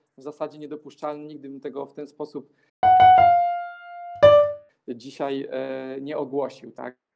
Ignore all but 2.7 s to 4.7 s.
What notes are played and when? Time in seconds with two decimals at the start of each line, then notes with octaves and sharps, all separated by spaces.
2.83 F#5
3.00 F#5
3.18 F5
4.23 D5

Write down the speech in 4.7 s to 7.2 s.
dzisiaj e, nie ogłosił. Tak?